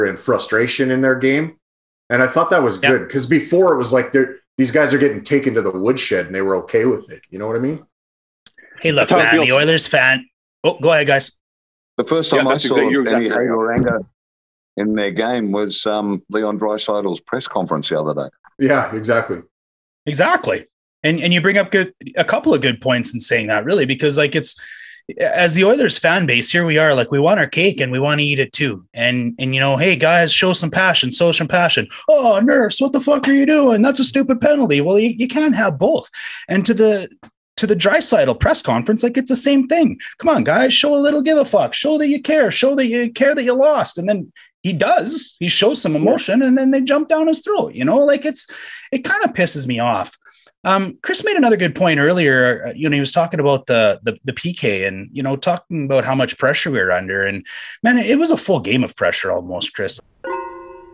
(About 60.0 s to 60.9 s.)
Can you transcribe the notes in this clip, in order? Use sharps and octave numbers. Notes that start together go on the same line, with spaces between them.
F4 F#4 C5 A#5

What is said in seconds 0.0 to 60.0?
and frustration in their game, and I thought that was Yeah. good because before it was like they're these guys are getting taken to the woodshed and they were okay with it. You know what I mean? Hey, look, That's how it man, the. Oilers fan. Oh, go ahead, guys. The first Yeah, time I saw exactly- you're any exactly hate right. or anger in their game was um, Leon Draisaitl's press conference the other day. Yeah, exactly. Exactly. And and you bring up good a couple of good points in saying that really because like it's as the Oilers fan base, here we are, like we want our cake and we want to eat it too. And and you know, hey guys, show some passion, show some passion. Oh, nurse, what the fuck are you doing? That's a stupid penalty. Well, you, you can't have both. And to the to the Draisaitl press conference, like it's the same thing. Come on, guys, show a little give a fuck. Show that you care. Show that you care that you lost. And then he does. He shows some emotion, and then they jump down his throat. You know, like it's it kind of pisses me off. Um, Chris made another good point earlier. Uh, you know, he was talking about the, the the PK and you know talking about how much pressure we were under. And man, it was a full game of pressure almost, Chris.